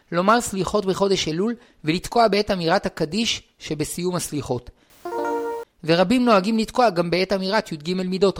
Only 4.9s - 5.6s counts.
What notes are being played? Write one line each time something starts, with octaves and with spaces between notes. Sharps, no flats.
F4
A#4
D4
A#4